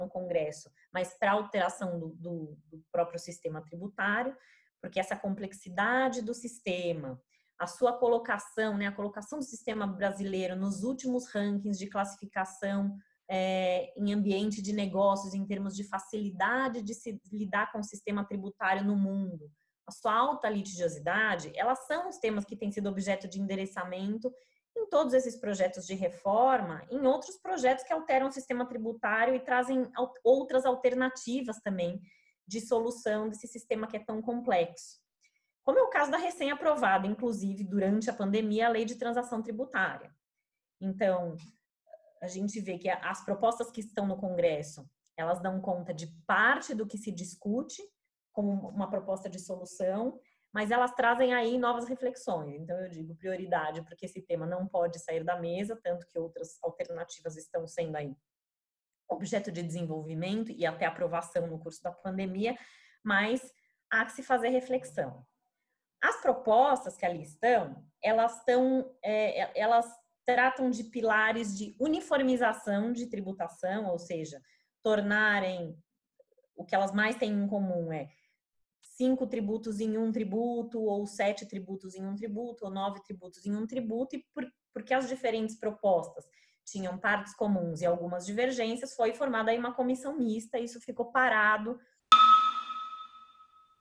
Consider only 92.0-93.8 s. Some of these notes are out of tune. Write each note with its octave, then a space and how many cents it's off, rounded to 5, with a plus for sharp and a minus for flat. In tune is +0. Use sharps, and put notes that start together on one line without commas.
E6 -45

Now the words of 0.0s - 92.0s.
no Congresso, mas para alteração do, do, do próprio sistema tributário, porque essa complexidade do sistema, a sua colocação, né, a colocação do sistema brasileiro nos últimos rankings de classificação é, em ambiente de negócios, em termos de facilidade de se lidar com o sistema tributário no mundo, a sua alta litigiosidade, elas são os temas que têm sido objeto de endereçamento em todos esses projetos de reforma, em outros projetos que alteram o sistema tributário e trazem outras alternativas também de solução desse sistema que é tão complexo como é o caso da recém-aprovada, inclusive, durante a pandemia, a lei de transação tributária. Então, a gente vê que as propostas que estão no Congresso, elas dão conta de parte do que se discute como uma proposta de solução, mas elas trazem aí novas reflexões. Então, eu digo prioridade, porque esse tema não pode sair da mesa, tanto que outras alternativas estão sendo aí objeto de desenvolvimento e até aprovação no curso da pandemia, mas há que se fazer reflexão. As propostas que ali estão, elas é, é, elas tratam de pilares de uniformização de tributação, ou seja, tornarem o que elas mais têm em comum é cinco tributos em um tributo, ou sete tributos em um tributo, ou nove tributos em um tributo, e por, porque as diferentes propostas tinham partes comuns e algumas divergências, foi formada aí uma comissão mista, e isso ficou parado